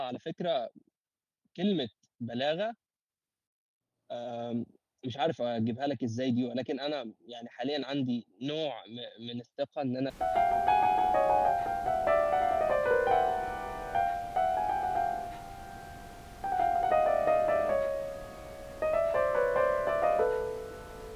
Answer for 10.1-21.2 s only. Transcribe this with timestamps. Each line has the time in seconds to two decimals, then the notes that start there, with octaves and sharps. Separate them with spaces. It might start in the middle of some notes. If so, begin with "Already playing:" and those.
10.21 E5 F#5
10.36 F5 G5
10.51 F5 G5
10.67 F#5 G#5
10.83 F#5 G#5
10.98 F#5 G#5
11.14 C#5 D#5
11.29 F#5 G#5
11.45 F5 G5
11.66 F5 G5
11.86 E5 F#5
12.07 D5 E5
12.32 F#5
12.42 F5
12.51 E5
12.61 D#5
12.69 C5 D5
12.85 B4
12.90 A#4 C5
13.07 G5
13.11 E5 F#5
13.95 F5 G5
14.36 E5 F#5
14.57 G#5
14.69 G5
14.83 F#5
14.95 F5 G5
16.44 G5
16.52 F#5
16.59 F5 G5
16.75 F5
16.83 F#5
16.91 D#5 F5
17.06 D5 E5
17.27 D#5 F5
17.48 D5 E5
17.69 C#5 D#5
18.82 D#5
18.93 D5 E5
19.14 C5 D5
19.35 B4 C#5
19.56 C5 D5
19.87 D5 E5
20.02 D#5 F5
20.19 A4 B4